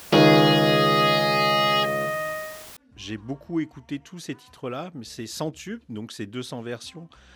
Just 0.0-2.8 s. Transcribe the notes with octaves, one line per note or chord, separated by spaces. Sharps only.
C#2 D#3 G#4 D#5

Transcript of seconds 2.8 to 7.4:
J'ai beaucoup écouté tous ces titres-là, mais c'est 100 tubes, donc c'est 200 versions.